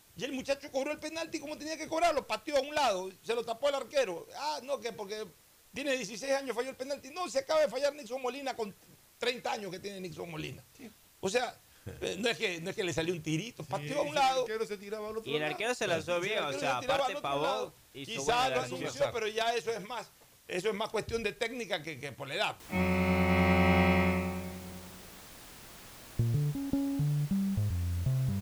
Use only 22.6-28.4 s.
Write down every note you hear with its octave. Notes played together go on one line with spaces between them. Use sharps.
F2 F#3
A#2
D3
C#4
C#4
D3
G3
G#2
F2
C3
G2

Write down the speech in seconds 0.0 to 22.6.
Y el muchacho cobró el penalti como tenía que cobrarlo, pateó a un lado, se lo tapó el arquero. Ah, no, que porque tiene 16 años falló el penalti. No, se acaba de fallar Nixon Molina con 30 años que tiene Nixon Molina. O sea, eh, no es que, no es que le salió un tirito, pateó a un lado. El arquero se tiraba al otro Y el lado. arquero se lanzó bien, o sea, se tiraba aparte. Hizo Quizás lo anunció, pero ya eso es más, eso es más cuestión de técnica que, que por la edad.